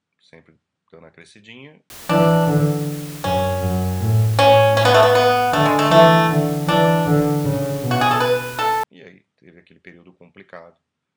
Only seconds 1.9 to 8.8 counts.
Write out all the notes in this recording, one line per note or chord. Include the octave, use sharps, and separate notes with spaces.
E3 D4
D3
F#2 C#4
F#2
A2
A2 C#4
C#4
B3
A3
B3
B3
D3 A3
G#3
A3
E3 A3
D3
E3 D4
D3
C#3
B2
F#4
G#4
A4
B4
A4